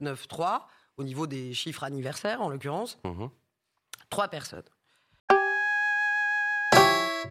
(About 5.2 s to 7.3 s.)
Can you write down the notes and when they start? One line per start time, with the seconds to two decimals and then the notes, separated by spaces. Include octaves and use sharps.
5.30 G4 G#5
6.72 F3 E4 G4 C#5